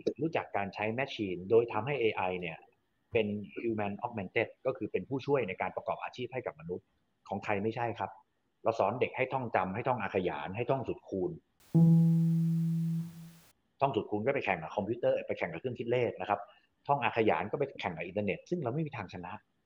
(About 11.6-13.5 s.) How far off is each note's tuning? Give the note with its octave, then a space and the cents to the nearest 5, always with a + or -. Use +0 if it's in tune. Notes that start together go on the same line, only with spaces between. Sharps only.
E3 +0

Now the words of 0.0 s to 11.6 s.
รู้จักการใช้ Machine โดยทำให้ AI เนี่ย เป็น human augmented ก็คือเป็นผู้ช่วยในการประกอบอาชีพให้กับมนุษย์ ของไทยไม่ใช่ครับเราสอนเด็กให้ท่องจำให้ท่องอาขยานให้ท่องสูตรคูณ